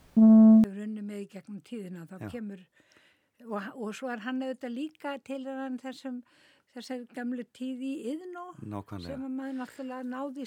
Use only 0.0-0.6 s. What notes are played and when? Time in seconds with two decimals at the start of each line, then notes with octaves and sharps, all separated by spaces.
0.17 A3